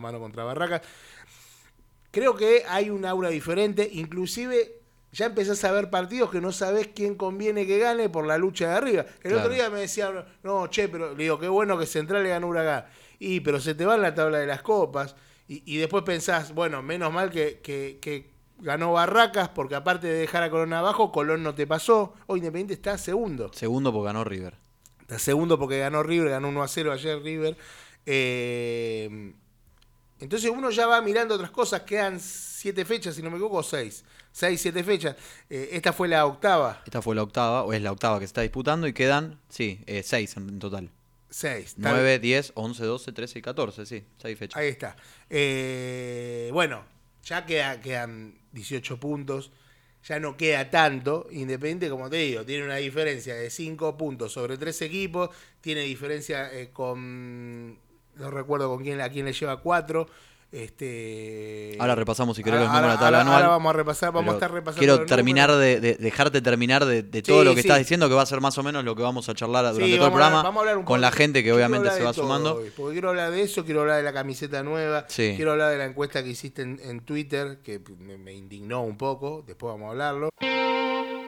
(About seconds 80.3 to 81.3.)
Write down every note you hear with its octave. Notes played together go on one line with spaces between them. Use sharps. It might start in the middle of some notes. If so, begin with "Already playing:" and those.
C4 A#4